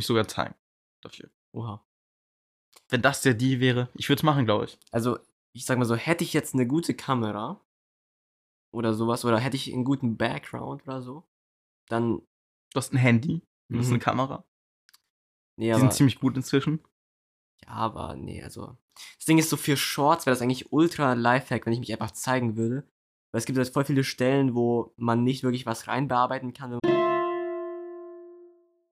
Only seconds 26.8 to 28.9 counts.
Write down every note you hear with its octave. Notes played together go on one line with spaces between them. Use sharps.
F4 E5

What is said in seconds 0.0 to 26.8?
sogar zeigen dafür. Oha. Wenn das der Deal wäre, ich würde es machen, glaube ich. Also, ich sag mal so, hätte ich jetzt eine gute Kamera oder sowas, oder hätte ich einen guten Background oder so, dann. Du hast ein Handy, du hast Mhm. eine Kamera. Nee, Die aber, sind ziemlich gut inzwischen. ja, aber nee, also. Das Ding ist so, für Shorts wäre das eigentlich ultra Lifehack, wenn ich mich einfach zeigen würde. Weil es gibt halt voll viele Stellen, wo man nicht wirklich was reinbearbeiten kann, wenn